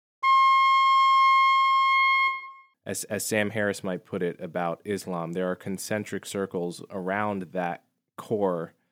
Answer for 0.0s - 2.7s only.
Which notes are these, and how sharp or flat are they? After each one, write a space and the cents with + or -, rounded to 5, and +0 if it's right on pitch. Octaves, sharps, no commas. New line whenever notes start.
C6 +45